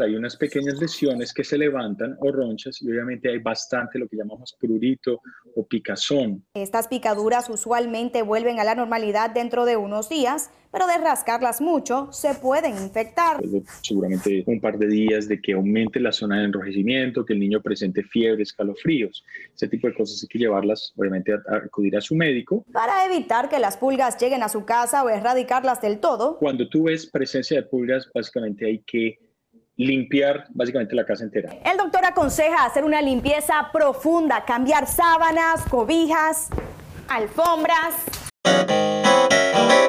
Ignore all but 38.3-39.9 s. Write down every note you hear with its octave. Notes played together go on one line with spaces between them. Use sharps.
B1 E2 C#4 D#4 F5 F#5
G#2 D#3
E3 B3 C4 E4 G#4 C#5
C#4 F#4 A#4 D#5 E5
D#3 E3 G3 A#3
C4 D4 E4 G4 G#4 C#5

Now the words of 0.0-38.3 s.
Hay unas pequeñas lesiones que se levantan o ronchas y obviamente hay bastante lo que llamamos prurito o picazón. Estas picaduras usualmente vuelven a la normalidad dentro de unos días, pero de rascarlas mucho se pueden infectar. Seguramente un par de días de que aumente la zona de enrojecimiento, que el niño presente fiebre, escalofríos, ese tipo de cosas hay que llevarlas obviamente a, a acudir a su médico. Para evitar que las pulgas lleguen a su casa o erradicarlas del todo. Cuando tú ves presencia de pulgas, básicamente hay que limpiar básicamente la casa entera. El doctor aconseja hacer una limpieza profunda, cambiar sábanas, cobijas, alfombras,